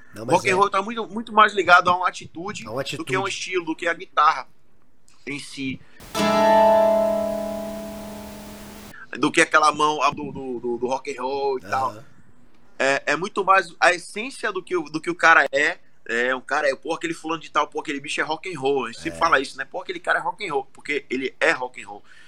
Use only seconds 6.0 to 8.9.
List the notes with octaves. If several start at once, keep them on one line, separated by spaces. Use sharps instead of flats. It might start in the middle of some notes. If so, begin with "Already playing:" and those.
G#3 D4 E4 A4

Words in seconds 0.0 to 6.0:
Não, rock é. and roll está muito, muito mais ligado a uma atitude, uma atitude, do que a um estilo, do que a guitarra em si,